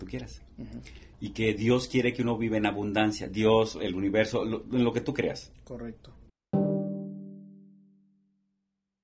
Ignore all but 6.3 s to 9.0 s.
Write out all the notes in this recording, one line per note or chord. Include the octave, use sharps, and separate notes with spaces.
D#3 G3